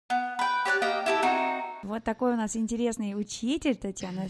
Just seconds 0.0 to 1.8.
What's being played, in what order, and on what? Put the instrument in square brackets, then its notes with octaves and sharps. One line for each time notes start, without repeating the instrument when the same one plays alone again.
[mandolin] B3
B4 G5
G4 C#5 D5 F#6
A#3 G4 D#5 G5
E4 G4 A4
C4 D#4 F#4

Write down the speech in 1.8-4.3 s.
вот такой у нас интересный учитель Татьяна